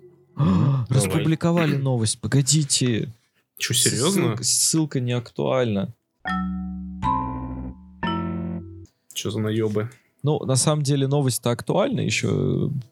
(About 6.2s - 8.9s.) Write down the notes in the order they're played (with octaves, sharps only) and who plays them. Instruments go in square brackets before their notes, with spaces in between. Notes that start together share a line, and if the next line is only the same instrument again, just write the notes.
[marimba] D2 F#3 E6
[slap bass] B1 C4 [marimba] A5 B5 C6
[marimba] F#2 E4 [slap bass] F3 A3